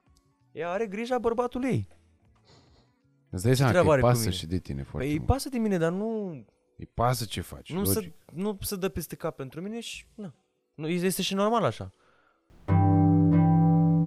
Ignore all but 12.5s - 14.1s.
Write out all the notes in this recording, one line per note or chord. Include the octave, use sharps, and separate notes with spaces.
G2 E3 G3
G2 E3 G3